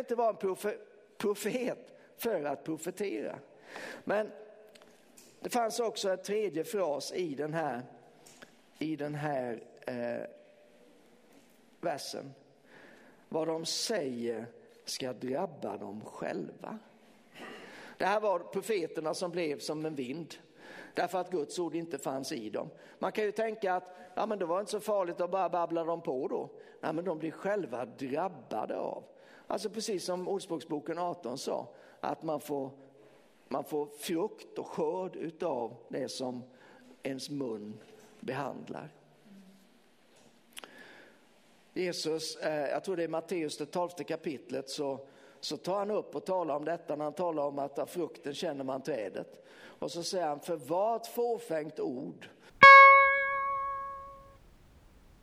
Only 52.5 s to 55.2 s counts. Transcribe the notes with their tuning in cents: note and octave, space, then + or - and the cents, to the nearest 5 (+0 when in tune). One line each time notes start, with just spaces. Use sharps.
C#5 -15